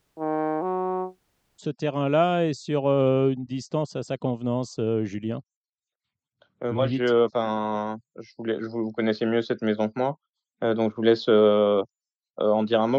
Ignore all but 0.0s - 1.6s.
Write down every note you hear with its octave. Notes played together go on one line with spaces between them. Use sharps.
D#3
F#3